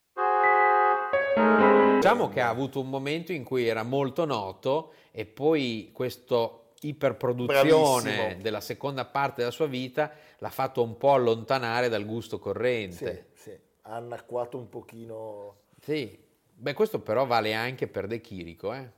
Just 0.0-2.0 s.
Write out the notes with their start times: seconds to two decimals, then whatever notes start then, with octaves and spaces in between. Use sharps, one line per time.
0.17 F#4 G#4 C5
0.44 B6
1.13 C#5
1.37 G#3 A3 D#4 A#4
1.59 G2 G#3 C4 B5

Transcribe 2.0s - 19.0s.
Diciamo che ha avuto un momento in cui era molto noto e poi questo iperproduzione Bravissimo. della seconda parte della sua vita l'ha fatto un po' allontanare dal gusto Sì, corrente. sì, ha annacquato un pochino... Sì. Beh, questo però vale anche per De Chirico, eh?